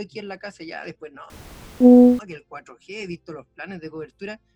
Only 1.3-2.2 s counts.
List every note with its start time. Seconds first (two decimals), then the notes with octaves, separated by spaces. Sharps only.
1.81 B3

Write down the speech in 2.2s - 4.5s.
que el 4G, he visto los planes de cobertura.